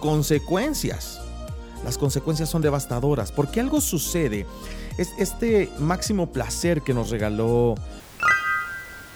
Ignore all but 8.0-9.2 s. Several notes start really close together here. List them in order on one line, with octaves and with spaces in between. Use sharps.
E7 F6 D#6 B6 G6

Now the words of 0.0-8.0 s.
consecuencias, las consecuencias son devastadoras, porque algo sucede. Es este máximo placer que nos regaló